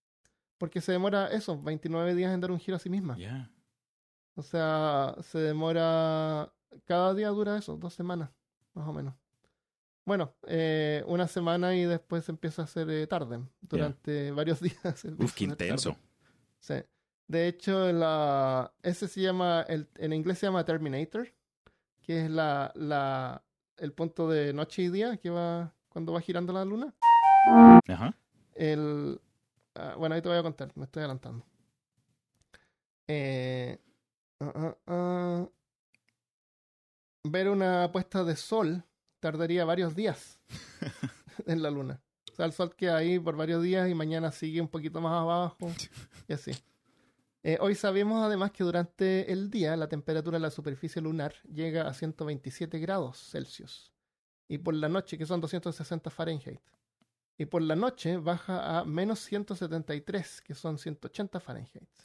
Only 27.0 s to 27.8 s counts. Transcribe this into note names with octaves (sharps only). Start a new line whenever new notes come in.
A#5
G5
A#3 E4
F3 C4